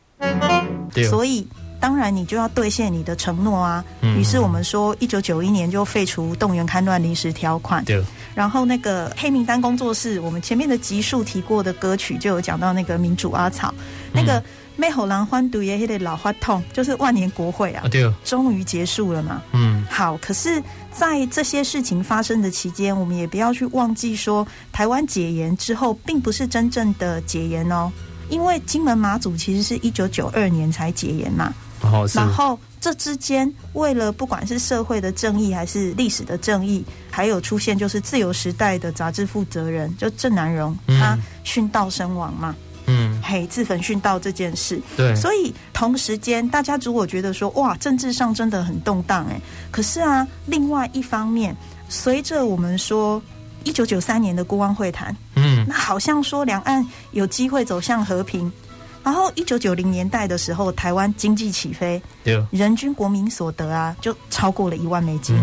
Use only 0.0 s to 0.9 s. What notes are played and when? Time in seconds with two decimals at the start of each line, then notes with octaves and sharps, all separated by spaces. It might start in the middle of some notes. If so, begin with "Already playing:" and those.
0.21 F2 D3 F#3 B3 C#4
0.41 D4
0.48 F4